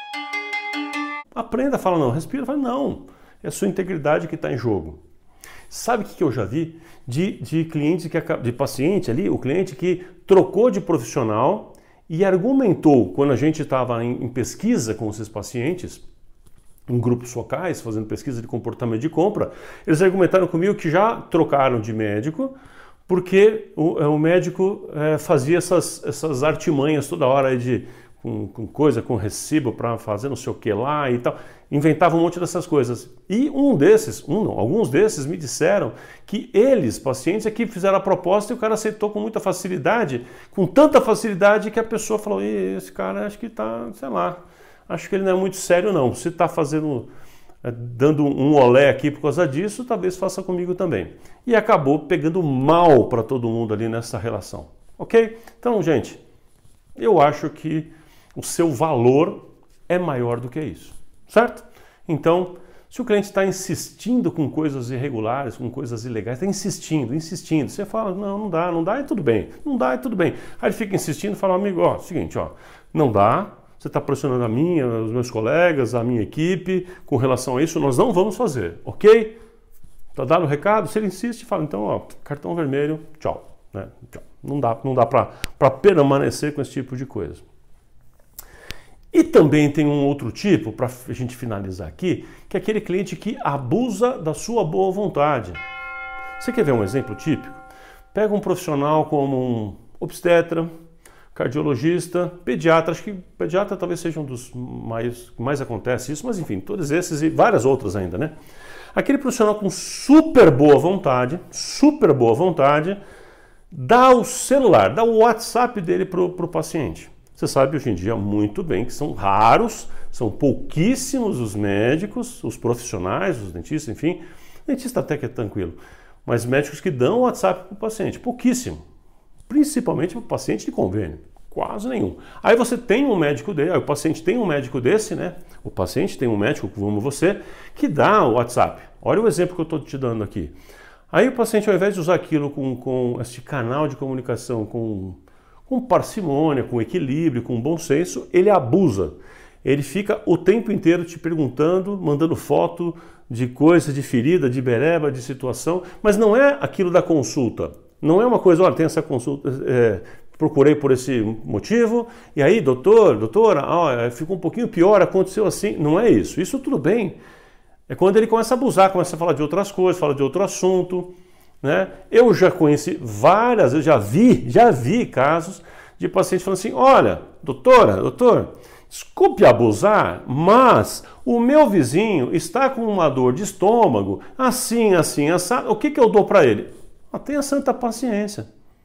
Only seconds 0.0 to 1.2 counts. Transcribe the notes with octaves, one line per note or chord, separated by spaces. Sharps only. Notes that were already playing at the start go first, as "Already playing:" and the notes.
Already playing: G#5
D4
G#4
G#4
D4
D4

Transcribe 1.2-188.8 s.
Aprenda a falar não, respira, fala não. É a sua integridade que está em jogo. Sabe o que eu já vi de, de cliente, que, de paciente ali, o cliente que trocou de profissional e argumentou, quando a gente estava em, em pesquisa com esses pacientes, em grupos focais, fazendo pesquisa de comportamento de compra, eles argumentaram comigo que já trocaram de médico porque o, o médico é, fazia essas, essas artimanhas toda hora de com, com coisa, com recibo para fazer não sei o que lá e tal. Inventava um monte dessas coisas. E um desses, um não, alguns desses me disseram que eles, pacientes, é que fizeram a proposta e o cara aceitou com muita facilidade, com tanta facilidade que a pessoa falou: esse cara acho que tá, sei lá, acho que ele não é muito sério não. Se está fazendo é, dando um olé aqui por causa disso, talvez faça comigo também. E acabou pegando mal para todo mundo ali nessa relação. Ok? Então, gente, eu acho que o seu valor é maior do que isso, certo? Então, se o cliente está insistindo com coisas irregulares, com coisas ilegais, está insistindo, insistindo, você fala, não, não dá, não dá, e tudo bem, não dá, e tudo bem. Aí ele fica insistindo, fala, amigo, ó, seguinte, ó, não dá, você está pressionando a mim, os meus colegas, a minha equipe, com relação a isso, nós não vamos fazer, ok? Está dado o recado? Se ele insiste, fala, então, ó, cartão vermelho, tchau. Né? Tchau. Não dá, não dá para permanecer com esse tipo de coisa. E também tem um outro tipo, para a gente finalizar aqui, que é aquele cliente que abusa da sua boa vontade. Você quer ver um exemplo típico? Pega um profissional como um obstetra, cardiologista, pediatra, acho que pediatra talvez seja um dos mais mais acontece isso, mas enfim, todos esses e várias outras ainda, né? Aquele profissional com super boa vontade, super boa vontade, dá o celular, dá o WhatsApp dele para o paciente. Você sabe hoje em dia muito bem que são raros, são pouquíssimos os médicos, os profissionais, os dentistas, enfim. Dentista até que é tranquilo, mas médicos que dão WhatsApp para o paciente, pouquíssimo. Principalmente para o paciente de convênio, quase nenhum. Aí você tem um médico dele, aí o paciente tem um médico desse, né? O paciente tem um médico, como você, que dá o WhatsApp. Olha o exemplo que eu estou te dando aqui. Aí o paciente, ao invés de usar aquilo com, com este canal de comunicação, com com parcimônia, com equilíbrio, com bom senso, ele abusa. Ele fica o tempo inteiro te perguntando, mandando foto de coisa, de ferida, de bereba, de situação, mas não é aquilo da consulta. Não é uma coisa, olha, tem essa consulta, é, procurei por esse motivo, e aí, doutor, doutora, ó, ficou um pouquinho pior, aconteceu assim. Não é isso. Isso tudo bem. É quando ele começa a abusar, começa a falar de outras coisas, fala de outro assunto. Né? Eu já conheci várias, eu já vi, já vi casos de pacientes falando assim: olha, doutora, doutor, desculpe abusar, mas o meu vizinho está com uma dor de estômago, assim, assim, assado. O que, que eu dou para ele? Ah, tenha santa paciência.